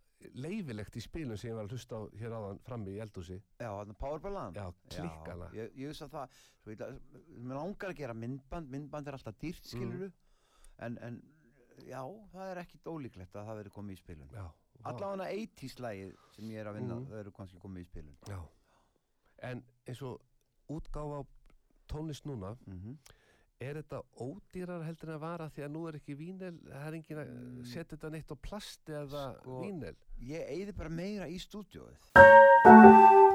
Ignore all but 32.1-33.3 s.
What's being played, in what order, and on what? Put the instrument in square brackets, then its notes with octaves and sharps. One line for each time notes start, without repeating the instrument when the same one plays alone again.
[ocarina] C#5 [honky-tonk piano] A#5 G6
[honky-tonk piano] A3 F#4 [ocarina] A5
[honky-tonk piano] G4